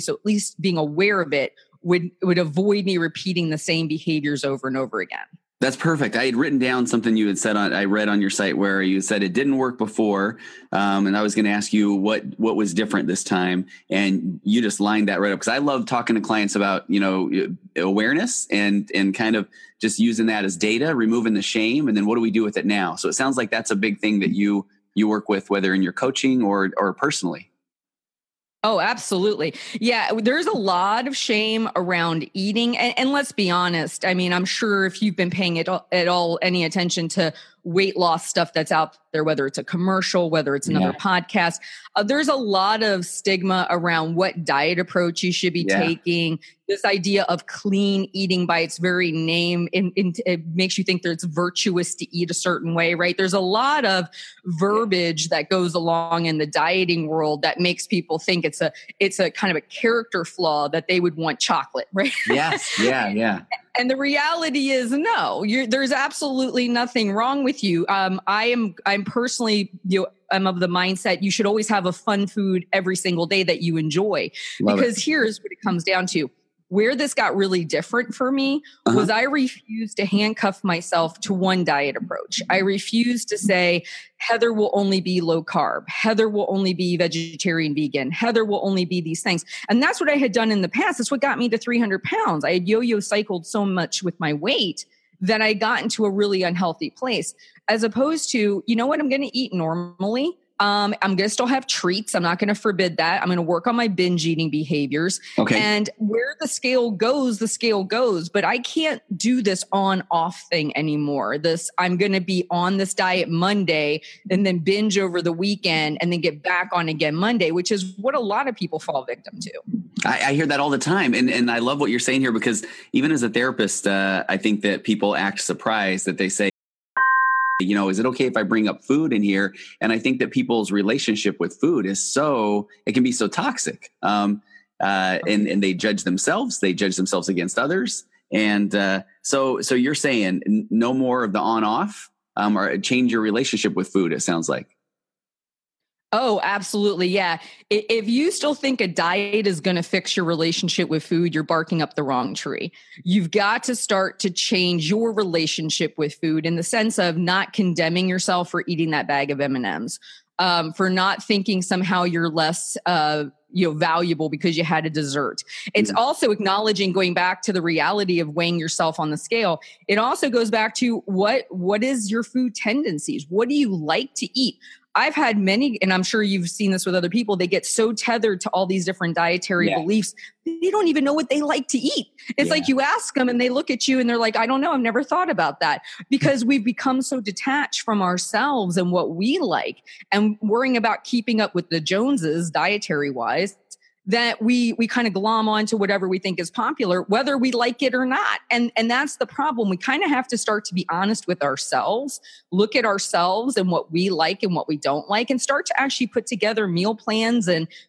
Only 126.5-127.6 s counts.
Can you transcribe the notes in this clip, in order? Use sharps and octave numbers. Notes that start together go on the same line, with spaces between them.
C6 G6 A#6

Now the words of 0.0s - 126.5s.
So at least being aware of it would would avoid me repeating the same behaviors over and over again. That's perfect. I had written down something you had said on. I read on your site where you said it didn't work before, um, and I was going to ask you what what was different this time, and you just lined that right up. Because I love talking to clients about you know awareness and and kind of just using that as data, removing the shame, and then what do we do with it now? So it sounds like that's a big thing that you you work with, whether in your coaching or or personally. Oh, absolutely. Yeah, there's a lot of shame around eating. And, and, let's be honest. I mean, I'm sure if you've been paying it at all any attention to weight loss stuff that's out there, whether it's a commercial, whether it's another yeah. podcast. Uh, there's a lot of stigma around what diet approach you should be yeah. taking. This idea of clean eating by its very name, in, in, it makes you think that it's virtuous to eat a certain way, right? There's a lot of verbiage that goes along in the dieting world that makes people think it's a it's a kind of a character flaw that they would want chocolate, right? Yes, yeah, yeah. And the reality is, no, there's absolutely nothing wrong with you. Um, I am, I'm personally, you know, I'm of the mindset you should always have a fun food every single day that you enjoy. Love because it. here's what it comes down to where this got really different for me uh-huh. was I refused to handcuff myself to one diet approach. I refused to say, Heather will only be low carb. Heather will only be vegetarian vegan. Heather will only be these things. And that's what I had done in the past. That's what got me to 300 pounds. I had yo yo cycled so much with my weight that I got into a really unhealthy place, as opposed to, you know what, I'm going to eat normally. Um, I'm going to still have treats. I'm not going to forbid that. I'm going to work on my binge eating behaviors. Okay. And where the scale goes, the scale goes. But I can't do this on off thing anymore. This, I'm going to be on this diet Monday and then binge over the weekend and then get back on again Monday, which is what a lot of people fall victim to. I, I, hear that all the time, and and I love what you're saying here because even as a therapist, uh, I think that people act surprised that they say,